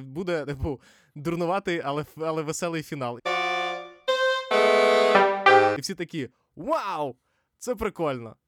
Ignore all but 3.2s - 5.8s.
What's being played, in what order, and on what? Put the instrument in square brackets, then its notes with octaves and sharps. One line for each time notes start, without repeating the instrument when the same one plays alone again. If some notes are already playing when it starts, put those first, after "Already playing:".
[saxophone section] F3 F#4 D5
C5
G#3 A3 B3
[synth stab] G3
[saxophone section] G#2 [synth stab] G4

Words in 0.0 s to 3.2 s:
буде, типу, дурнуватий, але але веселий фінал.